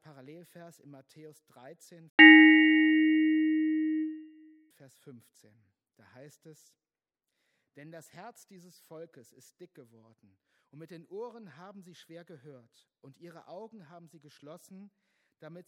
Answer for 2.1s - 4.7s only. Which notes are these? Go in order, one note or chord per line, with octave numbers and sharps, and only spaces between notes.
D#4 A#6 B6 C#7 F7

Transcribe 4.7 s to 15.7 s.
Vers 15. Da heißt es, denn das Herz dieses Volkes ist dick geworden, und mit den Ohren haben sie schwer gehört, und ihre Augen haben sie geschlossen, damit